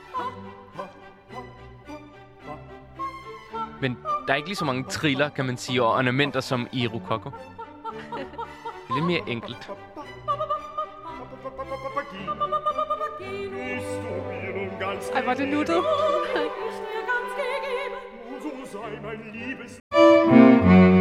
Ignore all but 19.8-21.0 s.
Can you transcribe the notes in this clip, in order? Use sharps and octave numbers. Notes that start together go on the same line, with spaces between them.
E4 D5
C3 A#3
F#2 F#3